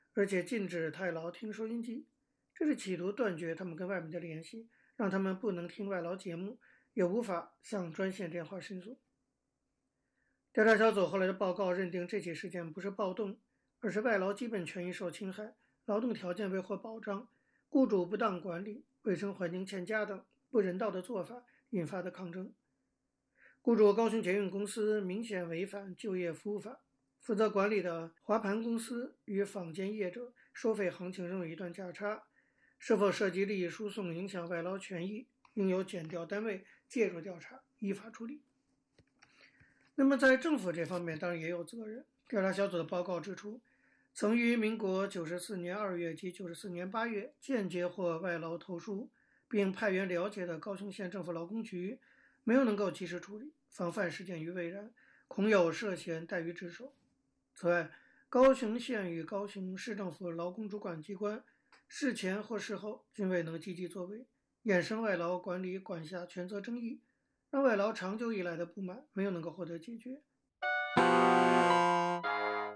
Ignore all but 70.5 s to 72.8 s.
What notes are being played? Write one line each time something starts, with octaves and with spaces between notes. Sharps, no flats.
D5 F#5
B2 F3 B3 G4 F#5
B5
G#2 G#4 F5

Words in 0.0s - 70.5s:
而且禁止太劳听收音机，这是企图断绝他们跟外面的联系。让他们不能听外劳节目，也无法向专线电话申诉。调查小组后来的报告认定，这起事件不是暴动，而是外劳基本权益受侵害、劳动条件未获保障、雇主不当管理、卫生环境欠佳等不人道的做法引发的抗争。雇主高雄捷运公司明显违反就业服务法，负责管理的华盘公司与坊间业者收费行情仍有一段价差。是否涉及利益输送，影响外劳权益，应由检调单位介入调查，依法处理。那么在政府这方面，当然也有责任。调查小组的报告指出，曾于民国九十四年二月及九十四年八月间接获外劳投书，并派员了解的高雄县政府劳工局，没有能够及时处理，防范事件于未然，恐有涉嫌怠于职守。此外，高雄县与高雄市政府劳工主管机关。事前或事后均未能积极作为，衍生外劳管理管辖权责争议，让外劳长久以来的不满没有能够获得解决。